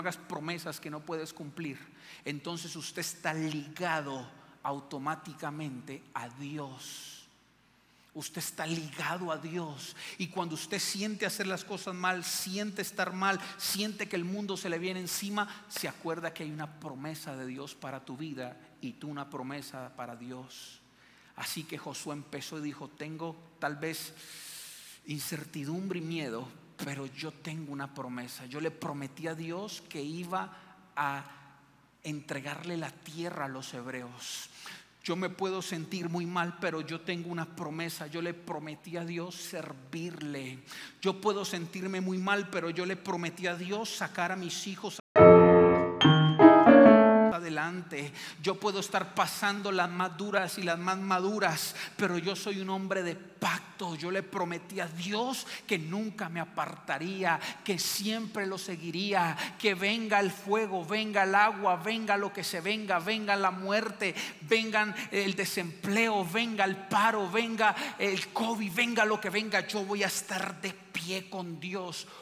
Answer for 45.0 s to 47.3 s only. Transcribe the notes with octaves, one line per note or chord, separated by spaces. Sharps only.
D#1 F2 A4 D#5
D#3 G7
D#4 E4 G#4
A#3 C#4 D4
A3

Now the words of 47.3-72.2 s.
adelante. Yo puedo estar pasando las más duras y las más maduras, pero yo soy un hombre de pacto. Yo le prometí a Dios que nunca me apartaría, que siempre lo seguiría, que venga el fuego, venga el agua, venga lo que se venga, venga la muerte, vengan el desempleo, venga el paro venga el COVID, venga lo que venga, yo voy a estar de pie con Dios.